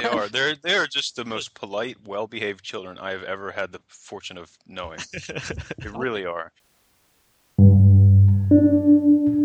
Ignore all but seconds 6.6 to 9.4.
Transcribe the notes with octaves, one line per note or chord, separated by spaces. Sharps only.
G2
D4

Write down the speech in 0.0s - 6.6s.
They are. They're they're just the most polite, well-behaved children I have ever had the fortune of knowing. they really are.